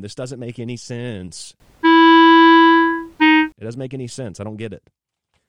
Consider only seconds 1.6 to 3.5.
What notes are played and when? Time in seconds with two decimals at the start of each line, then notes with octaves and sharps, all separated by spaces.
1.84 E4
3.21 D#4